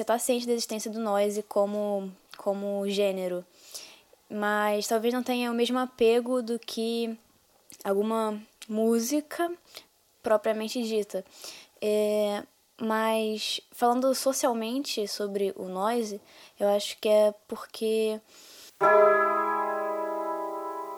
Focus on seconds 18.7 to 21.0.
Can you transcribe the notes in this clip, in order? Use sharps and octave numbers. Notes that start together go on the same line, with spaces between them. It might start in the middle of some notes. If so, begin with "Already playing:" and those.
G3 G#3 E4 G#4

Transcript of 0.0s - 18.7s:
tá ciente da existência do noise como, como gênero, mas talvez não tenha o mesmo apego do que alguma música propriamente dita. É, mas falando socialmente sobre o noise, eu acho que é porque